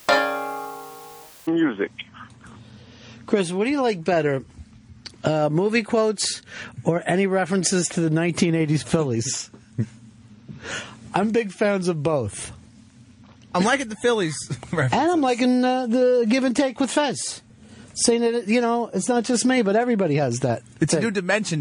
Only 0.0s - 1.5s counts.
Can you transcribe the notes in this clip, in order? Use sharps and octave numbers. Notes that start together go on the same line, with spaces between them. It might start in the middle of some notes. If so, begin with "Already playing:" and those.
D#3 C#4 G#4 D5 F5